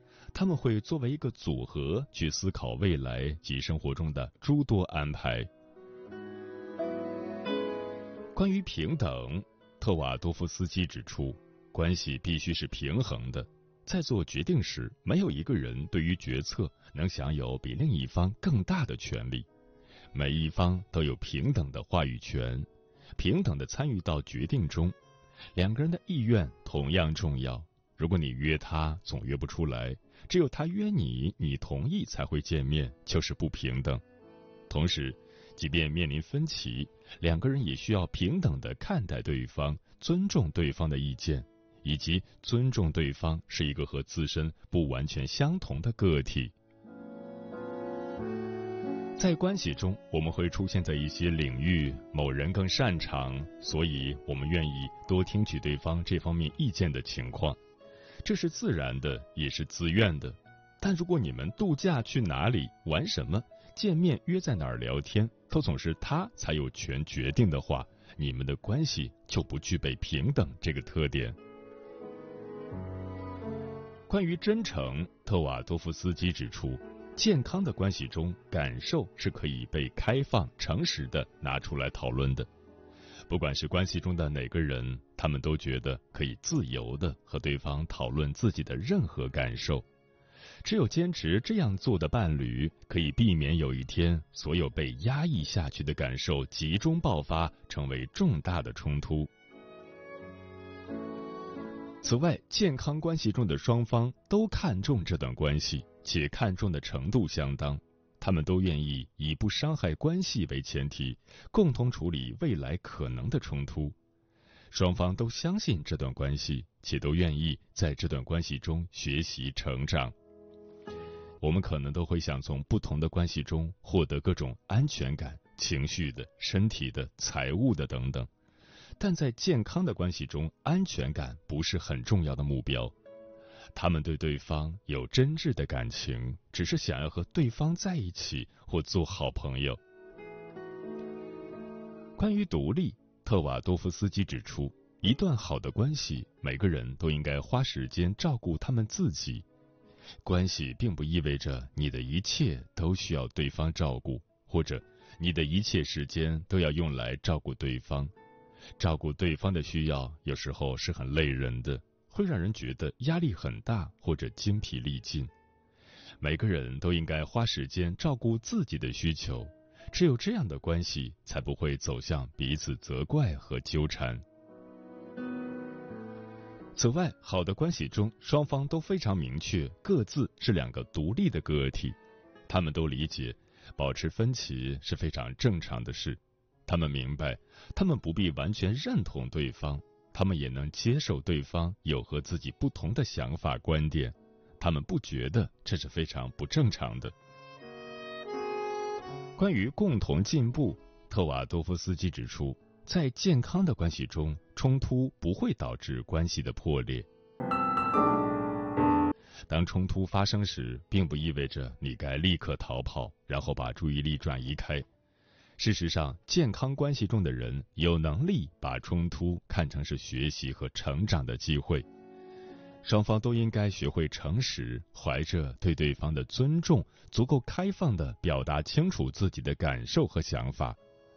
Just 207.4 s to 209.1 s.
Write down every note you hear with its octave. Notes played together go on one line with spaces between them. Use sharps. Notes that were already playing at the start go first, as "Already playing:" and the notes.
Already playing: C2 C3 F3 B3
E6
E6
B1 A2 G#3 D4 D6
E2 D3 A3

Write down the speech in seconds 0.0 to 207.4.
他们会作为一个组合去思考未来及生活中的诸多安排。关于平等，特瓦多夫斯基指出，关系必须是平衡的。在做决定时，没有一个人对于决策能享有比另一方更大的权利。每一方都有平等的话语权，平等的参与到决定中。两个人的意愿同样重要。如果你约他总约不出来，只有他约你，你同意才会见面，就是不平等。同时，即便面临分歧，两个人也需要平等的看待对方，尊重对方的意见。以及尊重对方是一个和自身不完全相同的个体，在关系中，我们会出现在一些领域，某人更擅长，所以我们愿意多听取对方这方面意见的情况，这是自然的，也是自愿的。但如果你们度假去哪里玩什么，见面约在哪儿聊天，都总是他才有权决定的话，你们的关系就不具备平等这个特点。关于真诚，特瓦多夫斯基指出，健康的关系中，感受是可以被开放、诚实的拿出来讨论的。不管是关系中的哪个人，他们都觉得可以自由的和对方讨论自己的任何感受。只有坚持这样做的伴侣，可以避免有一天所有被压抑下去的感受集中爆发，成为重大的冲突。此外，健康关系中的双方都看重这段关系，且看重的程度相当。他们都愿意以不伤害关系为前提，共同处理未来可能的冲突。双方都相信这段关系，且都愿意在这段关系中学习成长。我们可能都会想从不同的关系中获得各种安全感、情绪的、身体的、财务的等等。但在健康的关系中，安全感不是很重要的目标。他们对对方有真挚的感情，只是想要和对方在一起或做好朋友。关于独立，特瓦多夫斯基指出，一段好的关系，每个人都应该花时间照顾他们自己。关系并不意味着你的一切都需要对方照顾，或者你的一切时间都要用来照顾对方。照顾对方的需要，有时候是很累人的，会让人觉得压力很大或者精疲力尽。每个人都应该花时间照顾自己的需求，只有这样的关系才不会走向彼此责怪和纠缠。此外，好的关系中，双方都非常明确各自是两个独立的个体，他们都理解保持分歧是非常正常的事。他们明白，他们不必完全认同对方，他们也能接受对方有和自己不同的想法观点，他们不觉得这是非常不正常的。关于共同进步，特瓦多夫斯基指出，在健康的关系中，冲突不会导致关系的破裂。